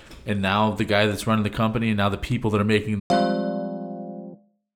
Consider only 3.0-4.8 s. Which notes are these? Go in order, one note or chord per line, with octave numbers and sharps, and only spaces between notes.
F3 G3 G#3 C4 D5 F5